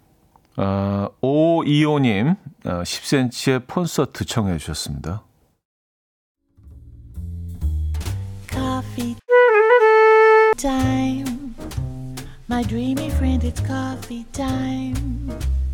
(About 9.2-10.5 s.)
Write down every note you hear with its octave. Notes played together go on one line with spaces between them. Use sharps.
B4
A4
G#4
A4
B4
A4